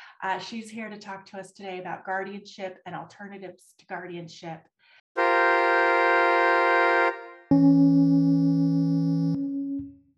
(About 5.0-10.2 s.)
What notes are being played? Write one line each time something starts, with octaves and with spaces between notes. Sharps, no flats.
F4 G4 A#4 C5
E3 C#4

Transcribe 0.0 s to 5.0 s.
Uh, she's here to talk to us today about guardianship and alternatives to guardianship.